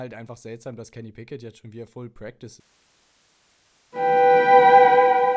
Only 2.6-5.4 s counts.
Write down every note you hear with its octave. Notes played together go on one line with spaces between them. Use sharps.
B4 G5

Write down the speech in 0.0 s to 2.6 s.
halt einfach seltsam, dass Kenny Pickett jetzt schon wieder Full Practice